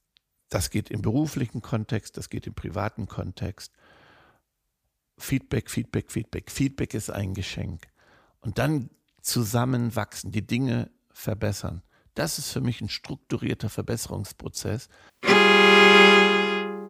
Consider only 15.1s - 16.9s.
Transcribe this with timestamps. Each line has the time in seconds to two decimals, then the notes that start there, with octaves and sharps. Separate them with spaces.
15.23 G3 F4 G#4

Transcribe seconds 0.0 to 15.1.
das geht im beruflichen Kontext, das geht im privaten Kontext. Feedback, Feedback, Feedback. Feedback ist ein Geschenk. Und dann zusammenwachsen, die Dinge verbessern. Das ist für mich ein strukturierter Verbesserungsprozess.